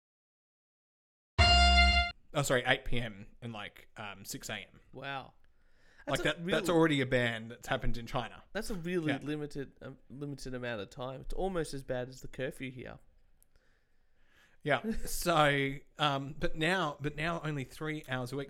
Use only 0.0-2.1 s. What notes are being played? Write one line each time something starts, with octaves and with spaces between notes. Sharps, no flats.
C2 F5